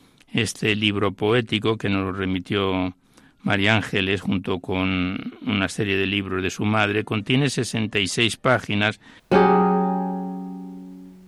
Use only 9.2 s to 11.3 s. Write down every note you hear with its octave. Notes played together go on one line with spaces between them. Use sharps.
F#3 C#4 G4 G#4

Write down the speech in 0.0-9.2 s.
Este libro poético que nos remitió María Ángeles junto con una serie de libros de su madre contiene 66 páginas